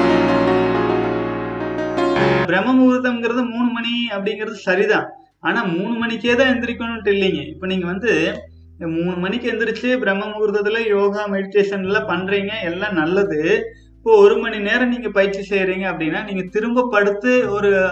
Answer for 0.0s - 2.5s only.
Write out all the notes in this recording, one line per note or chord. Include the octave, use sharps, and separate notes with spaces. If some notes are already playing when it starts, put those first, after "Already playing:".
Already playing: A#1 A#2 F#3 C#4 F4
D#4
C#4 F4
D#4 F#4
F4 G#4
D#4 F#4
C#4 F4
D#4
D#4
C#4 F4
C#2 C#3 F#3